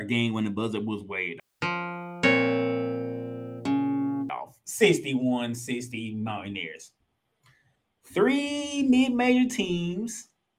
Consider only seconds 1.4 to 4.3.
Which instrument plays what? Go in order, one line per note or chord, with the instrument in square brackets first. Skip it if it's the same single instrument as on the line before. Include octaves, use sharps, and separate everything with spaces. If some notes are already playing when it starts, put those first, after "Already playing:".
[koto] F3
[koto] A#2 C#5 [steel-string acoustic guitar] C4
[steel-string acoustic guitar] C#3